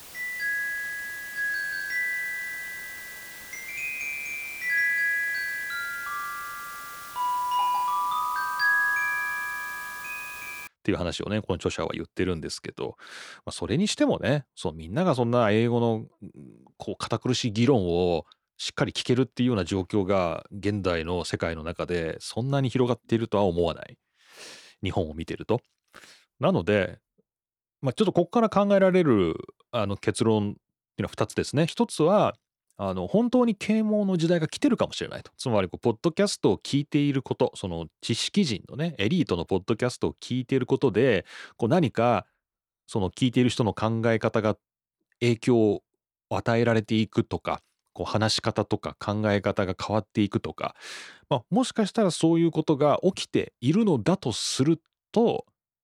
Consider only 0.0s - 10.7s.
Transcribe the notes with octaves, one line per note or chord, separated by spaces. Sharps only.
B6
G#6
G#6
G6
G6
B6
C7
D7
D#7
D7
D7
B6
G#6
B6
G#6
G6
F6
D6
B5
B5
G#5
G#5
D6
D#6
G6
G#6
D7
D#7
D7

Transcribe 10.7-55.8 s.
ていう話をね、この著者は言ってるんですけど、まあ、それにしてもね、そう、みんながそんな英語の、こう、堅苦しい議論をしっかり聞けるっていうような状況が、現代の世界の中で、そんなに広がっているとは思わない。日本を見てると。なので、まあ、ちょっとここから考えられる、あの、結論っていうのは二つですね。一つは、あの、本当に啓蒙の時代が来てるかもしれないと。つまり、ポッドキャストを聞いていること、その知識人のね、エリートのポッドキャストを聞いていることで、こう、何か、その聞いている人の考え方が影響を与えられていくとか、こう、話し方とか考え方が変わっていくとか、まあ、もしかしたらそういうことが起きているのだとすると